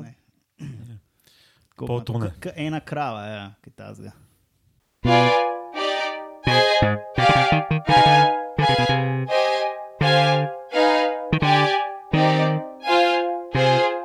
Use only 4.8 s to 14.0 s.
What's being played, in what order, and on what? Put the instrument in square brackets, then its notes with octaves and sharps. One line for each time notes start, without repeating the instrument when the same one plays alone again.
[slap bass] B2 [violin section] F4 B4 D5 G#5
[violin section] D#4 G4 D5
[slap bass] B2 [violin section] G#4 C5 D#5 G#5
[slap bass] G#2
[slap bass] B2 [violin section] G4 D5 F5 G#5
[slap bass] D3
C3
D#3
D#3
[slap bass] D3 [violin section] D#4 B4 F5 G#5
[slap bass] C3
D3
[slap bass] D3 [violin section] G#4 B4 F5 G#5
[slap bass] C3
B2
C3
[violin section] G4 C5 D#5 G#5
[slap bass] D3 [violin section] G4 C5 F5 G#5
[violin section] D#4 B4 F5 G#5
[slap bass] D#3
[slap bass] D3 [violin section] G4 D5 G#5
[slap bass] D#3 [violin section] C4 D#4 G4 D5
[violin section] F4 C5 F5 G#5
[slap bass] C3 [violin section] F4 G#4 C5